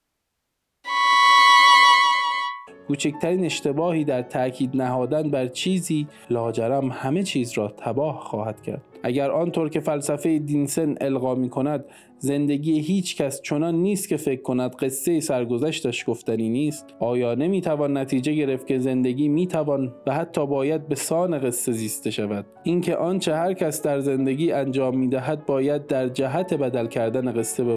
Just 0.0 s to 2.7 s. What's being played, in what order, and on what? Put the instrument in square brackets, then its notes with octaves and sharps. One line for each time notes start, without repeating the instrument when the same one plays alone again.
[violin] B5 C#6